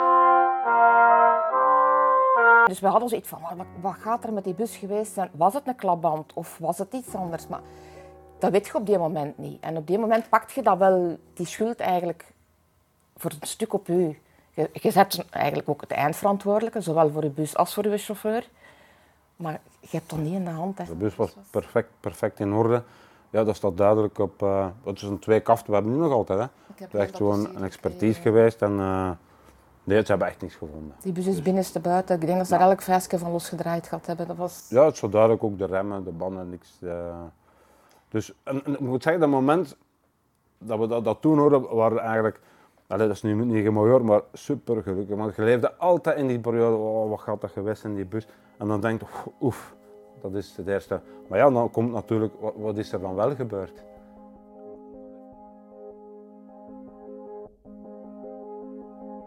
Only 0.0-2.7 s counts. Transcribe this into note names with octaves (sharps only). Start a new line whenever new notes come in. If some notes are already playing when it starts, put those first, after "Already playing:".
Already playing: C4 F4
G5
G3 A#3 F4 F5
E5
G3 D4 G4 C5
A#3 A#4